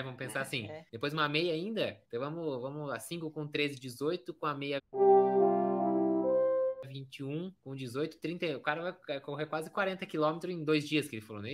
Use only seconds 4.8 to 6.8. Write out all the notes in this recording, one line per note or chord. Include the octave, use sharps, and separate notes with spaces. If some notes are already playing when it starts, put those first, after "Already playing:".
C3 G3 G4
F4
E4
C5